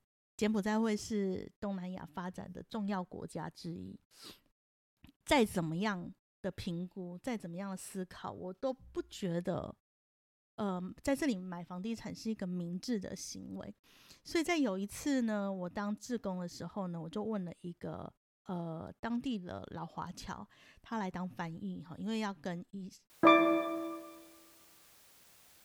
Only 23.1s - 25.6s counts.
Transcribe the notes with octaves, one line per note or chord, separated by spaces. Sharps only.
E4 D5 D6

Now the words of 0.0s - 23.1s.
柬埔寨会是东南亚发展的重要国家之一。再怎么样的评估，再怎么样的思考，我都不觉得，呃，在这里买房地产是一个明智的行为。所以在有一次呢，我当志工的时候呢，我就问了一个呃当地的老华侨，他来当翻译哈，因为要跟医